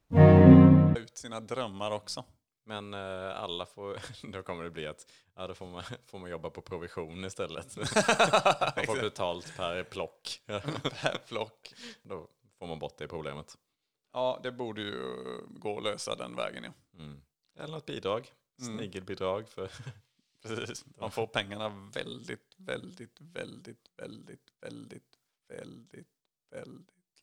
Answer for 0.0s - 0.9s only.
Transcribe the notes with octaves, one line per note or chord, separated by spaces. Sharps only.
F#2 D#3 F#3 A#3
C4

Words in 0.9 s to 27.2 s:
ut sina drömmar också. Men eh, alla får, då kommer det bli att ja, då får man, får man jobba på provision istället. man får betalt per plock. Per flock. då får man bort det problemet. Ja, det borde ju gå att lösa den vägen. Ja. Eller något bidrag. Snigelbidrag för... Precis. Man får pengarna väldigt, väldigt, väldigt, väldigt, väldigt, väldigt, väldigt